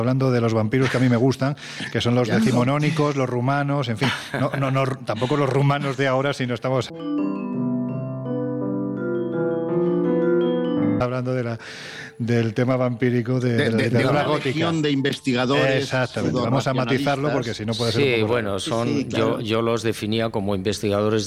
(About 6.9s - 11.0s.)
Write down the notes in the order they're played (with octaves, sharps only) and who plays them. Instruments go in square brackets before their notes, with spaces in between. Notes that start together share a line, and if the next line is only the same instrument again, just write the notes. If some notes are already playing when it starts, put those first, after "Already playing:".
Already playing: [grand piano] E3
[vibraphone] D4
[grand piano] G3 [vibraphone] C4
[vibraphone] B3
[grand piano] C3 [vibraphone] B3
[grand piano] C3 [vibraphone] C4
[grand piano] B3 [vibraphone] D4
[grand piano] G3
[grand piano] B3 [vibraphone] F4
[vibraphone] E4
[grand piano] E3 [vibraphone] F4
[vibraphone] E4
[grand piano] F3
[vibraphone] D4
[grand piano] B3 [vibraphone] E4
[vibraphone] F4
[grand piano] B3 [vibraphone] E4
[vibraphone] D4
[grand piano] A2
[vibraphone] G3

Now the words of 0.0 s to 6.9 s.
hablando de los vampiros que a mí me gustan, que son los decimonónicos, los rumanos, en fin. No, no, tampoco los rumanos de ahora, sino estamos